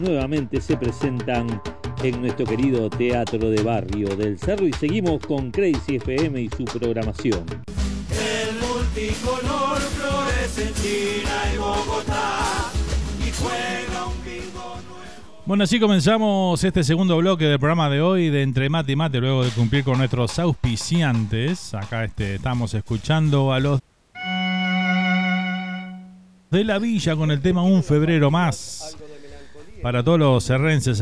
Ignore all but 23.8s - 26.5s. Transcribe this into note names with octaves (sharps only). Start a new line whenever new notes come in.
F#3 F#5